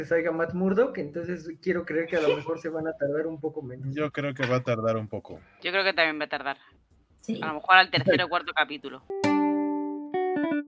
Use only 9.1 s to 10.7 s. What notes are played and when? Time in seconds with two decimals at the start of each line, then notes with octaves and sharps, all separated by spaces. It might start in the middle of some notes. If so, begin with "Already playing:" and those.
Already playing: G4
9.24 D4
10.14 F#4
10.36 D4
10.43 E4
10.51 D4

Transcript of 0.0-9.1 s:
salga Matt Murdock, entonces quiero creer que a lo mejor se van a tardar un poco menos. Yo creo que va a tardar un poco. Yo creo que también va a tardar. Sí. A lo mejor al tercer o cuarto capítulo.